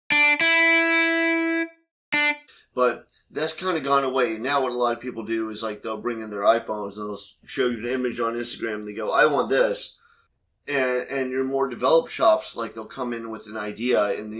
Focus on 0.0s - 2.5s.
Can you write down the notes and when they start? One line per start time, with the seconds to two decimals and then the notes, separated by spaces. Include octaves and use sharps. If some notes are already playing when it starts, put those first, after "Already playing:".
0.12 D4
0.41 E4
2.14 D4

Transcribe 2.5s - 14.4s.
But that's kind of gone away. Now, what a lot of people do is like they'll bring in their iPhones and they'll show you an image on Instagram and they go, I want this. And, and your more developed shops, like they'll come in with an idea and then